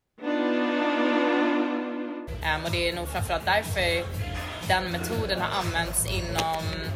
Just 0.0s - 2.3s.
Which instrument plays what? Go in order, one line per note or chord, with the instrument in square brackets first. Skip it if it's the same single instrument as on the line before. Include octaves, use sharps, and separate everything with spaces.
[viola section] B3 D4 D#4 F4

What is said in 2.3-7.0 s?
Um, och det är nog framförallt därför den metoden har använts inom